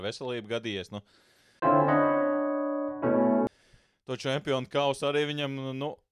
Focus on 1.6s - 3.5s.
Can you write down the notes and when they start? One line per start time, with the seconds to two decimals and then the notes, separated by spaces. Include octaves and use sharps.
1.62 D3 C4 C#4 E4 F4 C5
1.88 D4 C#5 D#5 F#5 B5
3.02 B2 A3 C#4 E4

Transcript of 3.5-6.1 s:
to čempionu kausu arī viņam nu,